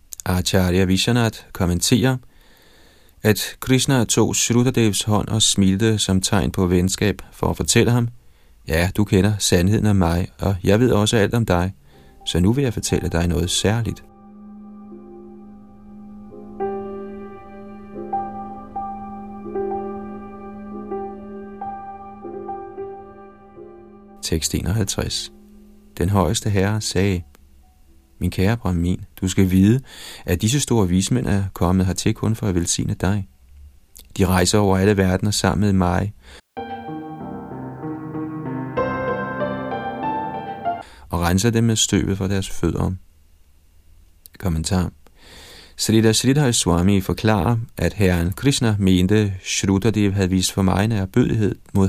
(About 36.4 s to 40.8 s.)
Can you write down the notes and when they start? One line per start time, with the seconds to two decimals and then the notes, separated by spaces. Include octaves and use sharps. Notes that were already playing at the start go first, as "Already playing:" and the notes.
36.57 A#3 G5
36.88 D#3
37.20 C2
37.51 C3
37.83 D#3
38.14 D#3
38.45 C3
38.77 C2 C5
39.08 C2 C5
39.40 C2 D5
39.71 A#3 G5
40.02 D#3 A5
40.34 A3 G5
40.65 A2 F5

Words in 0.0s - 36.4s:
Acharya Vishanath kommenterer, at Krishna tog Shrutadevs hånd og smilte som tegn på venskab for at fortælle ham, ja, du kender sandheden om mig, og jeg ved også alt om dig, så nu vil jeg fortælle dig noget særligt. Tekst 51 den højeste herre sagde, Min kære Brahmin, du skal vide, at disse store vismænd er kommet hertil kun for at velsigne dig. De rejser over alle verdener sammen med mig